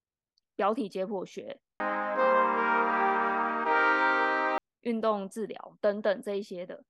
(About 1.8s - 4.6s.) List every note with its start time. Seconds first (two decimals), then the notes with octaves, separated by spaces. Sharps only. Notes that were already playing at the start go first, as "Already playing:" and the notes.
Already playing: G#3 C4 D#4
2.15 G3 A#3 D#4 C5
2.53 A#4
2.89 G4
3.64 C4 D#4 G4 A#4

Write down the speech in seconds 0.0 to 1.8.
表体解剖学、